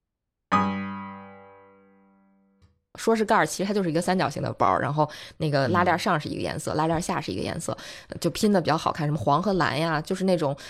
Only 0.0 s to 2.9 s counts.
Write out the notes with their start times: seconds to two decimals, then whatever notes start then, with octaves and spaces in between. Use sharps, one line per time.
0.52 G2 G#5 D#6